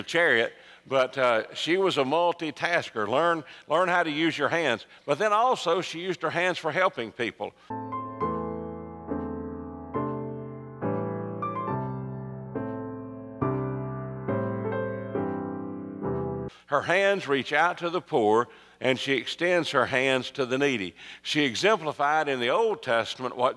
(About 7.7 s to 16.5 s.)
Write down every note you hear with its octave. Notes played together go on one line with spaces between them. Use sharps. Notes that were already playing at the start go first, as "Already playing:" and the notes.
Already playing: A2 A3 C4 A5
C6
E2 E3 A3 C6
E2 D3 A3 C4
C3 A3 D4 C6
A2 E3 G3 D4
D6
C6
C2 C3 G3 A5
A2 A3 C4
C2 C3 G3 D4 D6
A2 G3 C4 C5
A4
C5
G2 E3 G3 C4 G4
E2 C3 E3 G3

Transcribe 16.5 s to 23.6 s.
Her hands reach out to the poor, and she extends her hands to the needy. She exemplified in the Old Testament what